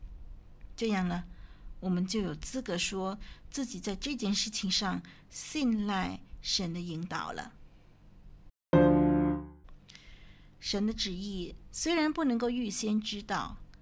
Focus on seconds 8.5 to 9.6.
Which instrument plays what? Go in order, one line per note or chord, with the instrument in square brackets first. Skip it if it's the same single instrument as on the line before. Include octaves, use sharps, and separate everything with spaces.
[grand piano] D2 D3 F3 C5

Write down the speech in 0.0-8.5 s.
这样呢，我们就有资格说自己在这件事情上信赖神的引导了。